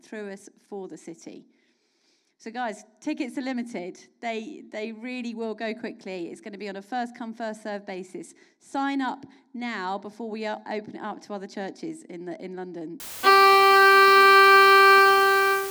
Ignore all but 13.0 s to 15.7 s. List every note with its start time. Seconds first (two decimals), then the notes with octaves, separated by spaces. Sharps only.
13.24 G4 G5